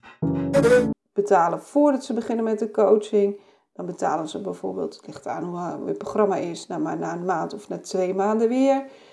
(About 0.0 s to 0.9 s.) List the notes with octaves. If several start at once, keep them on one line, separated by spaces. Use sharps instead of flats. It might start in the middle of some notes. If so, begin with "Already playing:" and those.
F#2 C#3 E3
D2 C#3 E3 A3 D4 C#5
A#4
B4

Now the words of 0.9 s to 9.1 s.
betalen voordat ze beginnen met de coaching. Dan betalen ze bijvoorbeeld, het ligt aan hoe het programma is, nou, maar na een maand of na twee maanden weer.